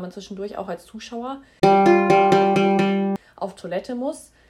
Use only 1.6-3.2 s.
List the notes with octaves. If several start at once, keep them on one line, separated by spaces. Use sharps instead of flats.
G3
F4
G3
G3
G3
G3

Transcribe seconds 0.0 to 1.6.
man zwischendurch auch als Zuschauer